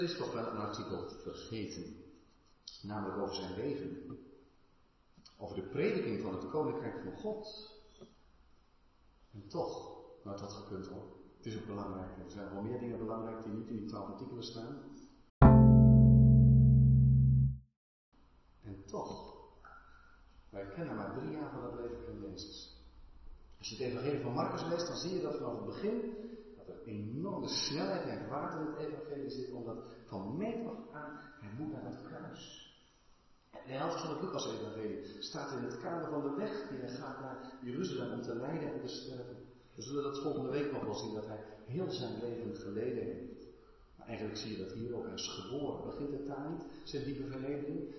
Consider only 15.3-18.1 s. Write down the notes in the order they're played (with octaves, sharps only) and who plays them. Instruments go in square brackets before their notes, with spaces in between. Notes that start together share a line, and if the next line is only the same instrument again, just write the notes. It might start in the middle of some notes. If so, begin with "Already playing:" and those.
[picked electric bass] C2 A3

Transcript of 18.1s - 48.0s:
En toch, wij kennen maar drie jaar van het leven van Jezus. Als je het evangelie van Marcus leest, dan zie je dat vanaf het begin dat er enorme snelheid en vaart in het evangelie zit, omdat van meet af aan hij moet naar het kruis. De helft van het Lucas-evangelie staat in het kader van de weg die hij gaat naar Jeruzalem om te lijden en te sterven. We zullen dat volgende week nog wel zien, dat hij heel zijn leven geleden heeft. Maar eigenlijk zie je dat hier ook. Hij is geboren. Begint het daar niet? Zijn diepe vernedering?